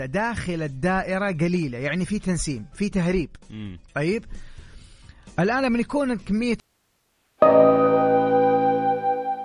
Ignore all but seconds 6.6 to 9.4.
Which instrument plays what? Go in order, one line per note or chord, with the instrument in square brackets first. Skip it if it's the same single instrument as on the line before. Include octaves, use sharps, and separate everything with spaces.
[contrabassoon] A1 [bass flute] B4 [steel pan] D#5 [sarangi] G5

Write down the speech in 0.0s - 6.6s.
داخل الدائرة قليلة يعني في تنسيم في تهريب. طيب الآن لما يكون كمية